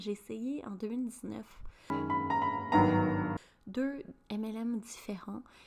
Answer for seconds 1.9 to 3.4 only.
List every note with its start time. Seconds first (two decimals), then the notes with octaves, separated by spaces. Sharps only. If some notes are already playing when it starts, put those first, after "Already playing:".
Already playing: F#2 D#3 G#3 C#4 B5
2.10 B5
2.30 A#5
2.42 B5
2.72 G#1 G2 D#3 F#3 B3 A#5